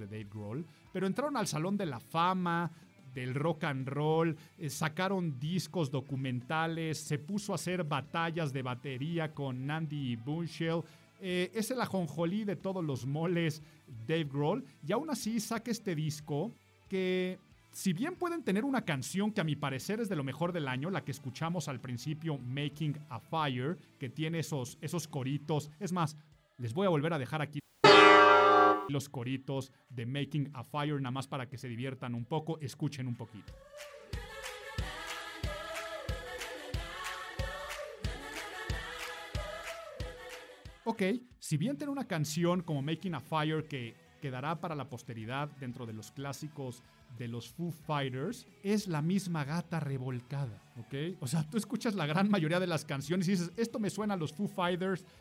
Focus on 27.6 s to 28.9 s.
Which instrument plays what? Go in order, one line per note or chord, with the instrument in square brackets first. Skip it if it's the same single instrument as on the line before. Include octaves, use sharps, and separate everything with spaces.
[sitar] G#2 G3 G#4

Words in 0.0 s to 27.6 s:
de Dave Grohl, pero entraron al Salón de la Fama del rock and roll, eh, sacaron discos documentales, se puso a hacer batallas de batería con Andy Bunchell, eh, es el ajonjolí de todos los moles Dave Grohl, y aún así saca este disco que si bien pueden tener una canción que a mi parecer es de lo mejor del año, la que escuchamos al principio, Making a Fire, que tiene esos, esos coritos, es más, les voy a volver a dejar aquí